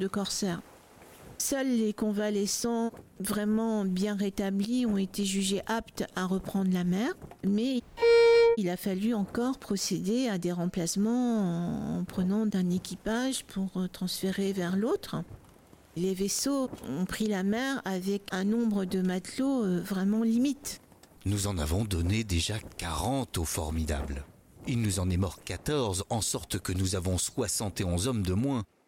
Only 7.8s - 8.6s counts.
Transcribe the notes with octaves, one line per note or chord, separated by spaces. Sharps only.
A#4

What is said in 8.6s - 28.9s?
il a fallu encore procéder à des remplacements en prenant d'un équipage pour transférer vers l'autre. Les vaisseaux ont pris la mer avec un nombre de matelots euh, vraiment limite. Nous en avons donné déjà 40 au formidable. Il nous en est mort 14, en sorte que nous avons 71 hommes de moins.